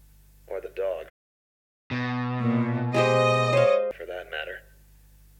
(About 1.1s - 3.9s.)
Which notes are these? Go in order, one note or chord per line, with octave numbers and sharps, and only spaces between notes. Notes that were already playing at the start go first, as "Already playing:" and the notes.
B2
A#2
G#3 G4 C5 D#5
C5 C#5 F5